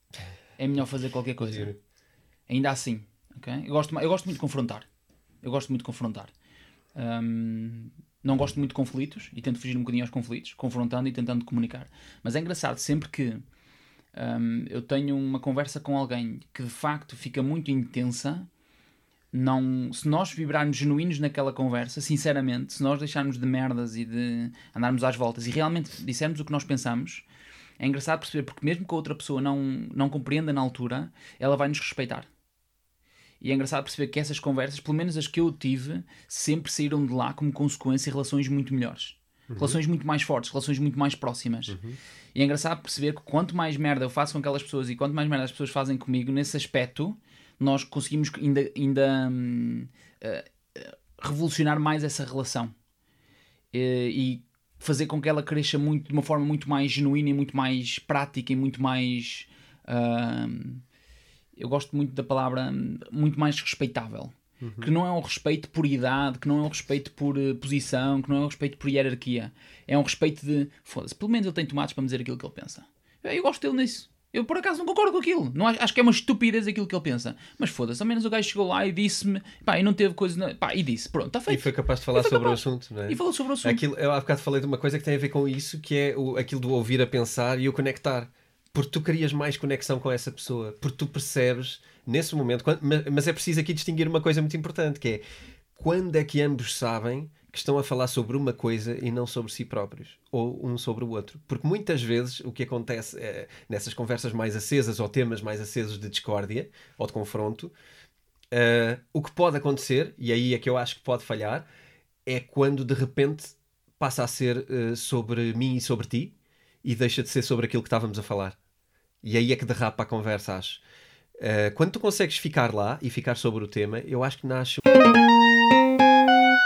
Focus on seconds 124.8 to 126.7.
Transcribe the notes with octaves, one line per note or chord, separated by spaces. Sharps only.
C#4 C5
C4
A#3 D#5
A#3 G#5
A#5
C4
C4 G#5
F#5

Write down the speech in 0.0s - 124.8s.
É melhor fazer qualquer coisa. Ainda assim, ok? Eu gosto, eu gosto muito de confrontar. Eu gosto muito de confrontar. Um, não gosto muito de conflitos e tento fugir um bocadinho aos conflitos, confrontando e tentando comunicar. Mas é engraçado, sempre que um, eu tenho uma conversa com alguém que de facto fica muito intensa, não, se nós vibrarmos genuínos naquela conversa, sinceramente, se nós deixarmos de merdas e de andarmos às voltas e realmente dissermos o que nós pensamos, É engraçado perceber, porque mesmo que a outra pessoa não, não compreenda na altura, ela vai nos respeitar. E é engraçado perceber que essas conversas, pelo menos as que eu tive, sempre saíram de lá como consequência relações muito melhores. Uhum. Relações muito mais fortes, relações muito mais próximas. Uhum. E é engraçado perceber que quanto mais merda eu faço com aquelas pessoas e quanto mais merda as pessoas fazem comigo, nesse aspecto, nós conseguimos ainda, ainda uh, revolucionar mais essa relação. Uh, e fazer com que ela cresça muito, de uma forma muito mais genuína e muito mais prática e muito mais. Uh, eu gosto muito da palavra muito mais respeitável. Uhum. Que não é um respeito por idade, que não é um respeito por uh, posição, que não é um respeito por hierarquia. É um respeito de. Foda-se, pelo menos ele tem tomates para me dizer aquilo que ele pensa. Eu, eu gosto dele nisso. Eu por acaso não concordo com aquilo. Não, acho, acho que é uma estupidez aquilo que ele pensa. Mas foda-se, ao menos o gajo chegou lá e disse-me, pá, e não teve coisa. Pá, e disse, pronto, está feito. E foi capaz de falar sobre capaz. o assunto, não é? E falou sobre o assunto. Aquilo, eu há bocado falei de uma coisa que tem a ver com isso, que é o, aquilo do ouvir a pensar e o conectar. Porque tu querias mais conexão com essa pessoa. Porque tu percebes, nesse momento, quando, mas é preciso aqui distinguir uma coisa muito importante, que é quando é que ambos sabem que estão a falar sobre uma coisa e não sobre si próprios, ou um sobre o outro. Porque muitas vezes o que acontece é, nessas conversas mais acesas ou temas mais acesos de discórdia ou de confronto, uh, o que pode acontecer, e aí é que eu acho que pode falhar, é quando de repente passa a ser uh, sobre mim e sobre ti e deixa de ser sobre aquilo que estávamos a falar. E aí é que derrapa a conversa, acho. Uh, quando tu consegues ficar lá e ficar sobre o tema, eu acho que nasce